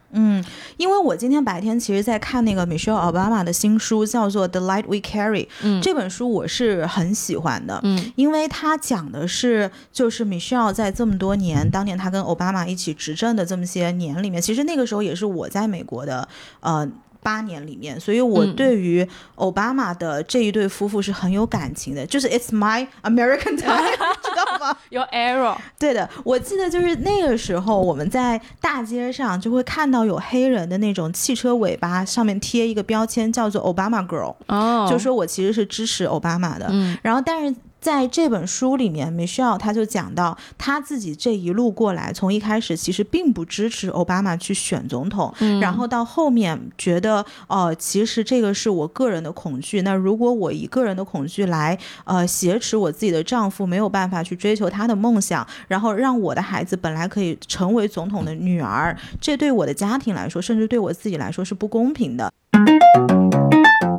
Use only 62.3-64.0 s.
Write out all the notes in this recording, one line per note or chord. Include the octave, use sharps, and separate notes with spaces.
G#3
D#4
F5
B2
F#2
C#2
D#4
A5
F2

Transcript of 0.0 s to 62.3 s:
嗯，因为我今天白天其实在看那个 Michelle Obama 的新书，叫做《The Light We Carry》。嗯这本书我是很喜欢的，嗯因为它讲的是，就是 Michelle 在这么多年，当年他跟奥巴马一起执政的这么些年里面，其实那个时候也是我在美国的，呃。八年里面，所以我嗯对于奥巴马的这一对夫妇是很有感情的，就是 It's my American time，知道吗？有 error，对的，我记得就是那个时候，我们在大街上就会看到有黑人的那种汽车尾巴上面贴一个标签，叫做 Obama Girl，、哦，就说我其实是支持奥巴马的。嗯然后，但是在这本书里面，Michelle 他就讲到他自己这一路过来，从一开始其实并不支持奥巴马去选总统，嗯然后到后面觉得，呃，其实这个是我个人的恐惧。那如果我以个人的恐惧来，呃，挟持我自己的丈夫没有办法去追求他的梦想，然后让我的孩子本来可以成为总统的女儿，这对我的家庭来说，甚至对我自己来说是不公平的。